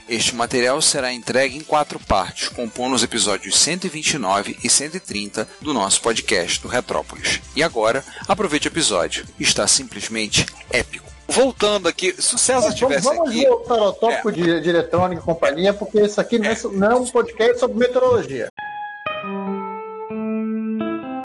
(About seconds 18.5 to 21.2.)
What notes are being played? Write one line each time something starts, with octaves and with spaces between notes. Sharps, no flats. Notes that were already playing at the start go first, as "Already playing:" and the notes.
G#5
D#5
G3
A4
A3
E4
C4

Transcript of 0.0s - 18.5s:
Este material será entregue em quatro partes, compondo os episódios 129 e 130 do nosso podcast do Retrópolis. E agora, aproveite o episódio. Está simplesmente épico voltando aqui, se o César tivesse vamos aqui. Vamos voltar ao tópico é. de, de eletrônica e companhia, porque isso aqui é. não é um podcast sobre meteorologia.